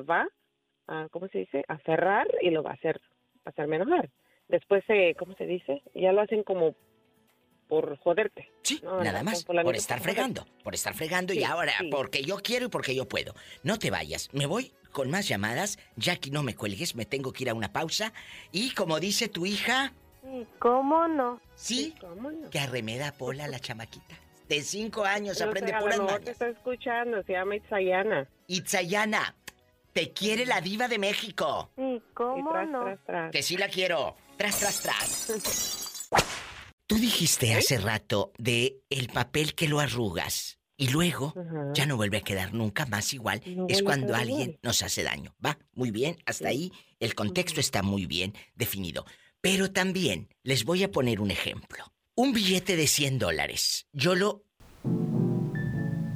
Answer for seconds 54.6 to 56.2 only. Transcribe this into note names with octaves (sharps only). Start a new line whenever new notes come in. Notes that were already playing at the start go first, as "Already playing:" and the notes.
B2 D3 E3 F3 A3
B2 D3 D#3 F3 G3
C#2 A#2 A6
A2 C#3 E3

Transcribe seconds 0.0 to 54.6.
va a, ¿cómo se dice? A cerrar y lo va a hacer, a hacerme enojar. Después, se, ¿cómo se dice? Ya lo hacen como por joderte. Sí, ¿no? Nada más, por estar fregando, por estar fregando y ahora, sí. porque yo quiero y porque yo puedo. No te vayas, me voy con más llamadas. Jackie, no me cuelgues, me tengo que ir a una pausa. Y como dice tu hija, Sí, ¿cómo no? sí, que arremeda a Pola la chamaquita. De cinco años, No aprende mejor mañas. te está escuchando, se llama Itzayana. Itzayana, te quiere la diva de México. Sí, ¿cómo tras, no? tras, tras. Que sí la quiero. Tras, tras, tras. Tú dijiste hace rato de el papel que lo arrugas y luego ya no vuelve a quedar nunca más igual. No es cuando alguien nos hace daño. Va, muy bien, hasta ahí el contexto está muy bien definido. Pero también les voy a poner un ejemplo. Un billete de 100 dólares. Yo lo...